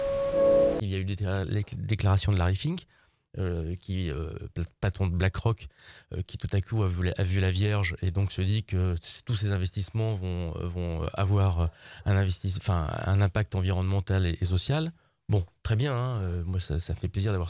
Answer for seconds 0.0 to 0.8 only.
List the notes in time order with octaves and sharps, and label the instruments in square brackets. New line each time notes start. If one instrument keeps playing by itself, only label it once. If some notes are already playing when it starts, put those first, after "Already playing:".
Already playing: [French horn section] C#5
G2 E3 A3 C#5